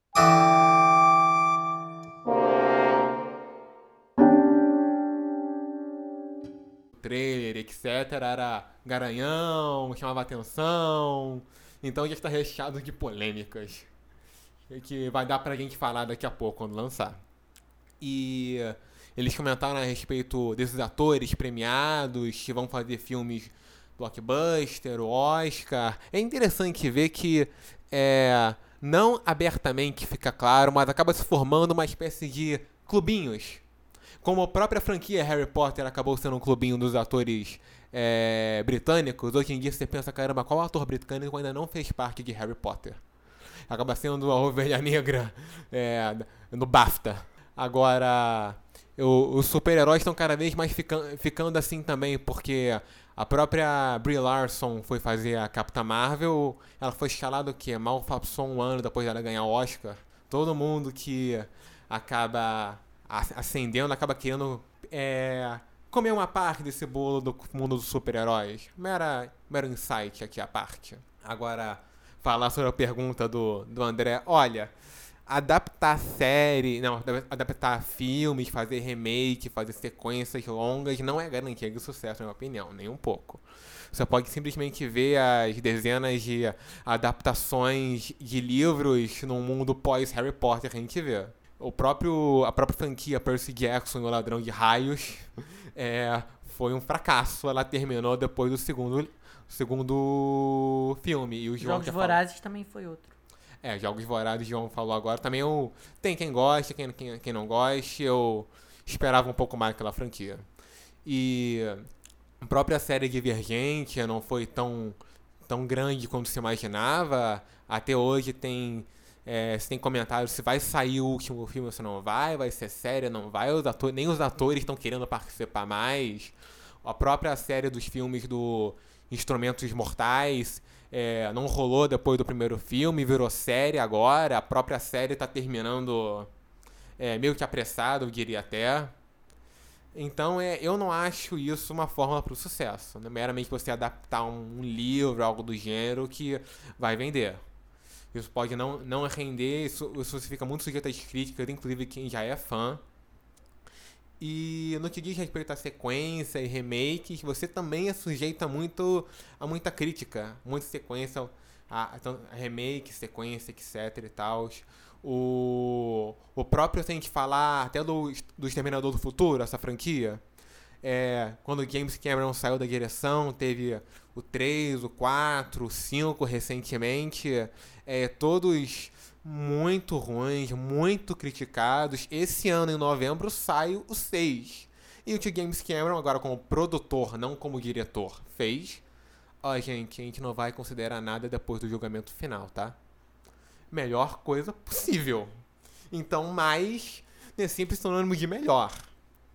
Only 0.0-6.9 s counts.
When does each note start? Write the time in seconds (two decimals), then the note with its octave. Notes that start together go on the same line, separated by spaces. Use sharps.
0.16 D3 E3 G5 D6 D#6
2.27 D2 C3 A#3
4.18 C#4 D4 G4 G5